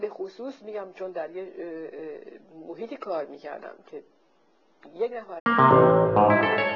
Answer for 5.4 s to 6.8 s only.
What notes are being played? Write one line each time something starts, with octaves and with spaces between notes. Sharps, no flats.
A#3
C3
A1
G#2
E4
A4
C#5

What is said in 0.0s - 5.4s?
به خصوص میگم چون در یه محیطی کار می‌کردم که یک نفر